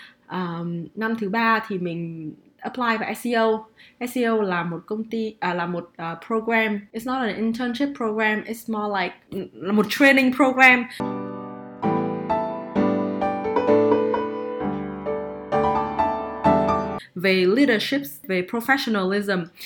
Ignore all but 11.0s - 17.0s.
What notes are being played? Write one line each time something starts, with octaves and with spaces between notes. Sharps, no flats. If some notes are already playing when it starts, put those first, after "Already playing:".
Already playing: B2 G3 B3 D4 A5 D6
A2 E3 G3 B3 G5 B5
E5 A5
A2 G3 B3 D4
D5 G5
A4
B4
A2 A3 D4 A4 D5
B4
B4
D2 D3 G3
A4 D5
D2 D3 A3 D5 G5
G5 B5
A5 D6
E5 A5
E2 D3 G3 D4 E5 A5
A5 D6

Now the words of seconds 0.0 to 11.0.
Um, năm thứ ba thì mình apply vào SEO. SEO là một công ty à, là một uh, program. It's not an internship program. It's more like là một training program